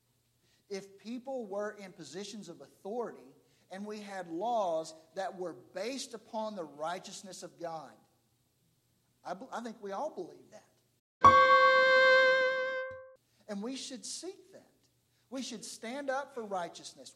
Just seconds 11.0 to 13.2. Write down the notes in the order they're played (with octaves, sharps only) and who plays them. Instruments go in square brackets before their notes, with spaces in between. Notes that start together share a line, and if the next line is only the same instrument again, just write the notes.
[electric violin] C5 [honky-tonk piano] C#6